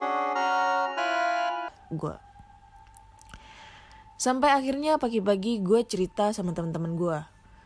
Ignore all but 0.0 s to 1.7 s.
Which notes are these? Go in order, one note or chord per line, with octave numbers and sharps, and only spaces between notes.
C#4 D4 F#4 G#4
C#4 F#4 A#5 F6
E4 F4 G#5 B5 F6 F#6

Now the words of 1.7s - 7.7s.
gue. Sampai akhirnya pagi-pagi gue cerita sama teman-teman gue.